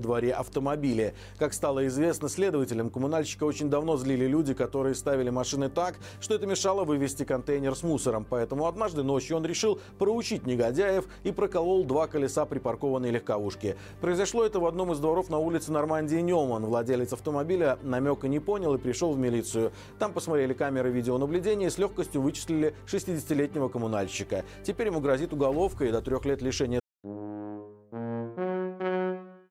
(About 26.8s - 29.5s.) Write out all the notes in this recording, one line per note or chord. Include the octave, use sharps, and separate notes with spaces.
G#2
A#2
F#3
F#3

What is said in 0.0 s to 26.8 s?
дворе автомобиле. Как стало известно следователям, коммунальщика очень давно злили люди, которые ставили машины так, что это мешало вывести контейнер с мусором. Поэтому однажды ночью он решил проучить негодяев и проколол два колеса припаркованной легковушки. Произошло это в одном из дворов на улице Нормандии Неман. Владелец автомобиля намека не понял и пришел в милицию. Там посмотрели камеры видеонаблюдения и с легкостью вычислили 60-летнего коммунальщика. Теперь ему грозит уголовка и до трех лет лишения